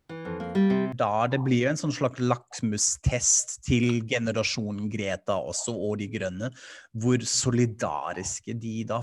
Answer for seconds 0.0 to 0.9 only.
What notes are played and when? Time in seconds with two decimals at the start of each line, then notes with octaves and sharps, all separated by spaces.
0.09 E3
0.25 F2
0.40 A#3
0.55 G3
0.70 C3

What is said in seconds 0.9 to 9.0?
da det blir en sånn slags lakmustest til generasjonen Greta også, og De grønne, hvor solidariske de da